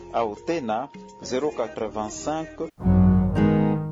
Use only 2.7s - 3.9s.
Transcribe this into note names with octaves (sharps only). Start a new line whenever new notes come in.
G#1 F#2 F#3
D#3 G#3 B3 D#4